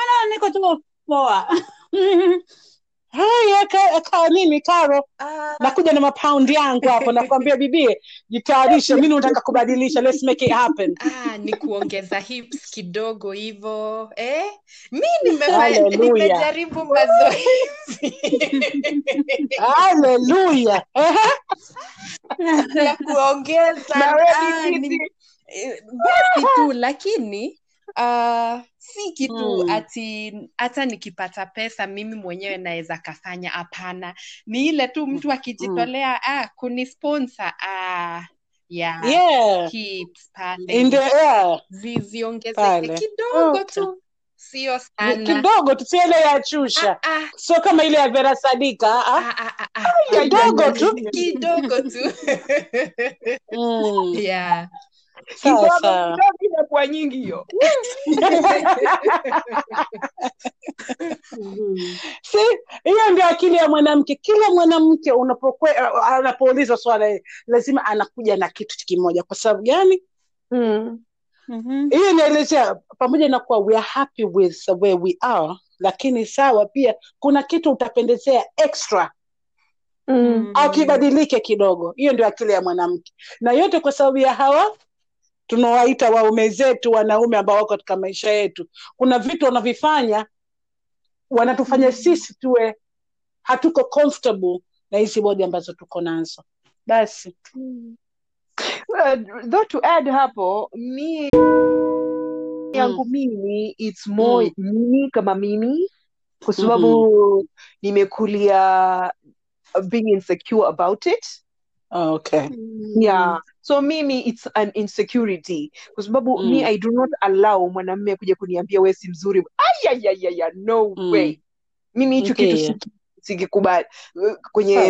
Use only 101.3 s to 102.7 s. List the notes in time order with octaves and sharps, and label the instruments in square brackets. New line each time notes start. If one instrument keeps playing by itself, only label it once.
[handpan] D#4 B4